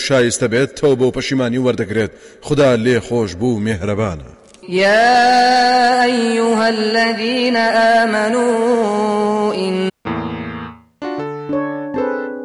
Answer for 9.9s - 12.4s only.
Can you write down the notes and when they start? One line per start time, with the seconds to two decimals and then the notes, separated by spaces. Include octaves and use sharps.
10.05 E2 A2 A#3
11.02 D4 F4 F#4
11.18 D3 A4
11.49 D4 C#5
11.94 C4 G#4 A4 B4 C5 A5